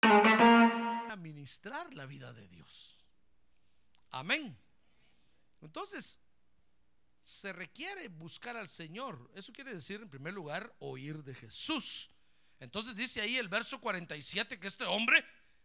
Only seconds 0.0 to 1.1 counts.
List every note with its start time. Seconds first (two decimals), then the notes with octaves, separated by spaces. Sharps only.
0.04 A3
0.10 G#3
0.25 A3
0.40 A#3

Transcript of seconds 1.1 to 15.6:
a ministrar la vida de Dios. Amén. Entonces, se requiere buscar al Señor. Eso quiere decir, en primer lugar, oír de Jesús. Entonces dice ahí el verso 47 que este hombre,